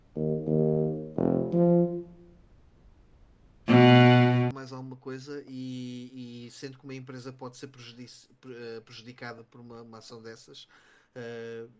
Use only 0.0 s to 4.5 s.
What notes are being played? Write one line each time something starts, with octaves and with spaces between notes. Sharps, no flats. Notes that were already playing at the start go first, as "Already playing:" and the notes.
D#2
D#2
F1
F3
B2